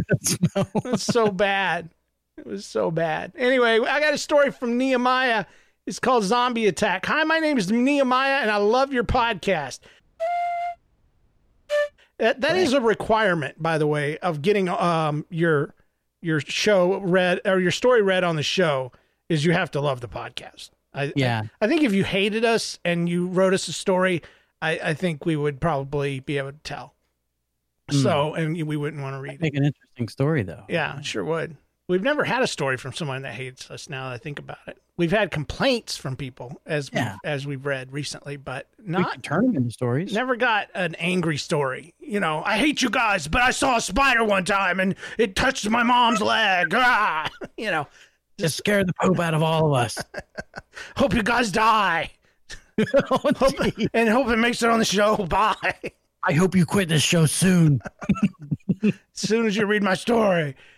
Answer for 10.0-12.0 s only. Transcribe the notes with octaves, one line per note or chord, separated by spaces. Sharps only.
E5
F5
D5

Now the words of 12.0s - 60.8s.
That, that is a requirement, by the way, of getting um, your your show read or your story read on the show is you have to love the podcast. I, Yeah. I, I think if you hated us and you wrote us a story, I, I think we would probably be able to tell. So, and we wouldn't want to read it. Make an interesting story though. Yeah, sure would. We've never had a story from someone that hates us. Now that I think about it, we've had complaints from people as Yeah. we've, as we've read recently, but not turn them into stories. never got an angry story. You know, I hate you guys, but I saw a spider one time and it touched my mom's leg. Ah! You know, Just scare the poop out of all of us. hope you guys die. hope, and hope it makes it on the show. Bye. I hope you quit this show soon. as soon as you read my story.